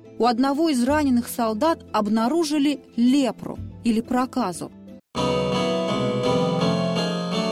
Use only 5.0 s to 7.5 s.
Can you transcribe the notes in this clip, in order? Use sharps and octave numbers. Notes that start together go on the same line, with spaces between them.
D#2 C#3 F#3 B3 D#4
A#2 F#3 B3 E4
C2 B2 G#3
F2 C3 D#3 G3 B3
C3 F3 A3 C#4
F3 A#3 D#4 G#4
F#3 A3 D4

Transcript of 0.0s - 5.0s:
у одного из раненых солдат обнаружили лепру или проказу.